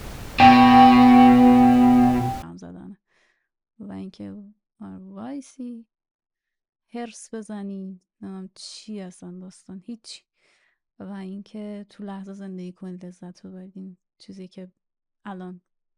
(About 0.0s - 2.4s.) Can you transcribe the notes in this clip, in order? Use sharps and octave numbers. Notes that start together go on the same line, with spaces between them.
B2 B3 G5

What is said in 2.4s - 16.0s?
هم زدنه. و اینکه آره، وایسی هرس بزنی نمیم چی اصلا داستان هیچی. و اینکه تو لحظه زندگی کنید لذت ببرین چیزی که الان.